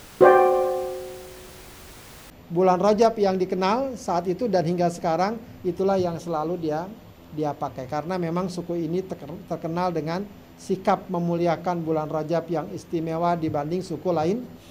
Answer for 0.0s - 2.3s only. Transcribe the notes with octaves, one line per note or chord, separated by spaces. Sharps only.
F#4 C5 D5 G5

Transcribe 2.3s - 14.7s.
bulan Rajab yang dikenal saat itu dan hingga sekarang itulah yang selalu dia dia pakai karena memang suku ini terkenal dengan sikap memuliakan bulan Rajab yang istimewa dibanding suku lain